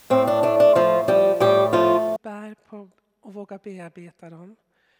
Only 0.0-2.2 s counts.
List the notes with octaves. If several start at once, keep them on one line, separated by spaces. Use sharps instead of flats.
A2 C4
D4
A3 D4
D4
A2 F3 F4
F3 G3 G4
A2 G3 G4
F3 A3 F4